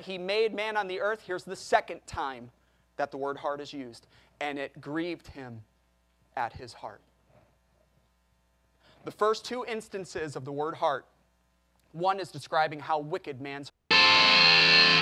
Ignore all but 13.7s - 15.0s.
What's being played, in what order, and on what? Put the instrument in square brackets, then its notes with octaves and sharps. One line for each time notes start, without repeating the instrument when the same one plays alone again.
[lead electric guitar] A4 C5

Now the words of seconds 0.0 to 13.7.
he made man on the earth. Here's the second time that the word heart is used. And it grieved him at his heart. The first two instances of the word heart one is describing how wicked man's